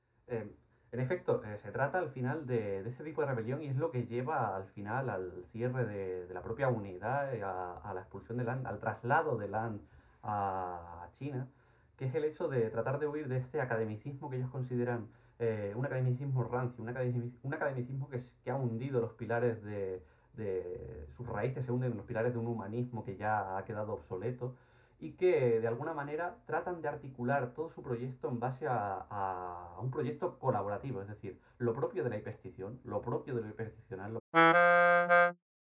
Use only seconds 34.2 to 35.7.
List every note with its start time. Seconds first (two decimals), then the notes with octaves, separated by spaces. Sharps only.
34.35 E3
34.53 F3
35.09 F3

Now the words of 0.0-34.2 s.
Eh, en efecto, eh, se trata al final de, de, ese tipo de rebelión y es lo que lleva al final al cierre de, la propia unidad, a, a, la expulsión de LAN, al traslado de LAN a China, que es el hecho de tratar de huir de este academicismo que ellos consideran eh, un academicismo rancio, un academicismo, un que, ha hundido los pilares de, sus raíces, se hunden en los pilares de un humanismo que ya ha quedado obsoleto y que de alguna manera tratan de articular todo su proyecto en base a, un proyecto colaborativo, es decir, lo propio de la hiperstición, lo propio de lo hipersticional, lo